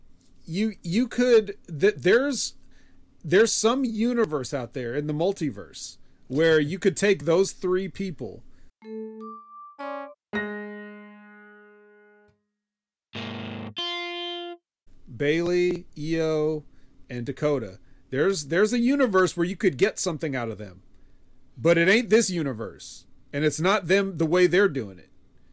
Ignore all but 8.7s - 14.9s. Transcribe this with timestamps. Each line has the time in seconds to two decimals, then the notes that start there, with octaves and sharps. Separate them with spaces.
8.82 A3 A4
9.21 D6
9.79 C#4 D5 C6 D6
10.33 G#3 A#6
13.15 G#2 A#3
13.78 F4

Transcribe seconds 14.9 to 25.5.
Bayley, Io, and Dakota. There's there's a universe where you could get something out of them, but it ain't this universe, and it's not them the way they're doing it.